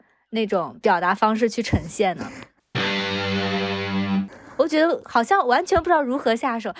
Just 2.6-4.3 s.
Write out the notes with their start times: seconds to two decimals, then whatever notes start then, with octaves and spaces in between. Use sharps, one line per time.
2.75 C2 G2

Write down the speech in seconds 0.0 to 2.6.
那种表达方式去呈现呢？